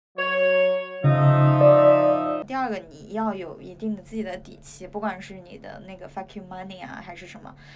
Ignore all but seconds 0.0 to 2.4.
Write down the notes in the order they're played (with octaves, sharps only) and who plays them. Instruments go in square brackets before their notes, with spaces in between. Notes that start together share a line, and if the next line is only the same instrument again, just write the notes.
[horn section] F#3 C#5
[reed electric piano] C#3 [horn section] F3 D#4 E5
[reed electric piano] D5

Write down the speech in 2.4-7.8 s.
第二个，你要有一定的自己的底气，不管是你的那个 fuck you money 啊还是什么。